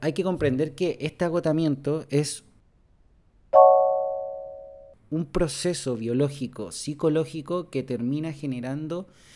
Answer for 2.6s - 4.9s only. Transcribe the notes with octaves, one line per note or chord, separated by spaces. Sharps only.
C#5 D#5 F#5 A5 C#6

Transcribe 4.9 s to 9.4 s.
un proceso biológico, psicológico, que termina generando